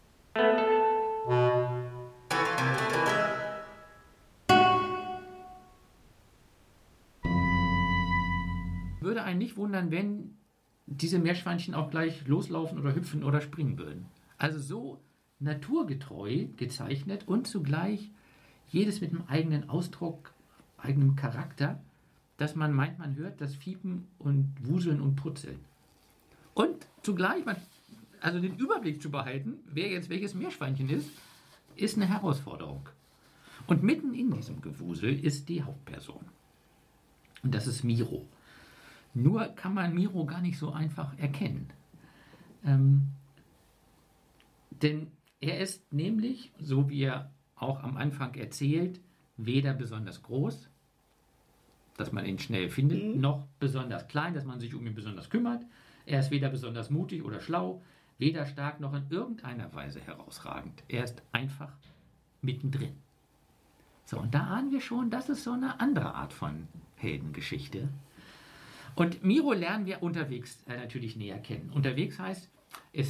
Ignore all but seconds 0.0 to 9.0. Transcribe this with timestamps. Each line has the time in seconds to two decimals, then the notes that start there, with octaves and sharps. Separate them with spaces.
0.36 A3 B3
0.58 A4
1.28 B2
2.31 E3 F#4 A4
2.45 F4
2.58 C3 A#3
2.74 B2 A3
2.90 E3 A#3
3.06 G#3 A4 E5
4.49 F#4
7.25 F#1 F2 B5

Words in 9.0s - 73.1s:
würde einen nicht wundern, wenn diese Meerschweinchen auch gleich loslaufen oder hüpfen oder springen würden. Also so naturgetreu gezeichnet und zugleich jedes mit einem eigenen Ausdruck, eigenem Charakter, dass man meint, man hört das Fiepen und Wuseln und Putzeln. Und zugleich, man, also den Überblick zu behalten, wer jetzt welches Meerschweinchen ist, ist eine Herausforderung. Und mitten in diesem Gewusel ist die Hauptperson. Und das ist Miro. Nur kann man Miro gar nicht so einfach erkennen. Ähm, denn er ist nämlich, so wie er auch am Anfang erzählt, weder besonders groß, dass man ihn schnell findet, noch besonders klein, dass man sich um ihn besonders kümmert. Er ist weder besonders mutig oder schlau, weder stark noch in irgendeiner Weise herausragend. Er ist einfach mittendrin. So, und da ahnen wir schon, das ist so eine andere Art von Heldengeschichte. Und Miro lernen wir unterwegs äh, natürlich näher kennen. Unterwegs heißt, es